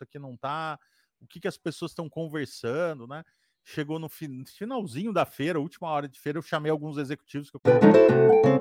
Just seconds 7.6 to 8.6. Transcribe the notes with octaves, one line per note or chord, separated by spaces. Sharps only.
B2 D3 F4 B4 G5
D3 F3 G#3 A3 C#4 D#4
E4 F#4 A4 C5
C3 A3 F#4
F#5 G5
C#3 C4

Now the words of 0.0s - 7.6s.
aqui não está, o que, que as pessoas estão conversando, né? Chegou no finalzinho da feira, última hora de feira, eu chamei alguns executivos que eu